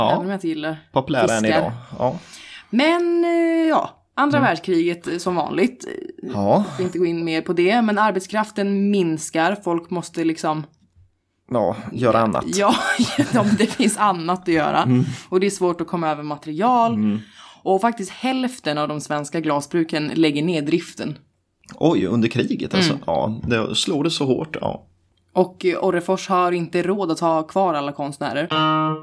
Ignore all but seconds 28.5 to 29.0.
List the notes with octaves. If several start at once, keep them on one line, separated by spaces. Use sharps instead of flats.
D#3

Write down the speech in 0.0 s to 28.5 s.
Ja. Även om jag inte gillar Populära än fiskar. idag. Ja. Men, eh, ja. Andra Mm. världskriget som vanligt. Ja. Jag ska inte gå in mer på det. Men arbetskraften minskar. Folk måste liksom... ja, göra annat. Ja, de, det finns annat att göra. Mm. Och det är svårt att komma över material. Och faktiskt hälften av de svenska glasbruken lägger ner driften. Oj, under kriget alltså. Mm. Ja, det slog det så hårt. Ja. Och eh, Orrefors har inte råd att ha kvar alla konstnärer.